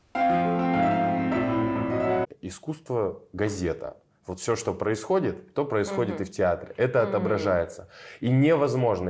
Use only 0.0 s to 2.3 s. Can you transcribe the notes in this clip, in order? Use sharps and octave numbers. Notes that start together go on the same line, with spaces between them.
C4 F5
F3
A3
C4
G#2 F5
E5
C4 F5
C4
C4
A#1 E5
A2
A2
A#1
F#3 D#5
E5
F#3 F#5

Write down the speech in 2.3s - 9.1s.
искусство газета. Вот все, что происходит, то происходит mm-hmm. и в театре. Это mm-hmm. отображается. И невозможно.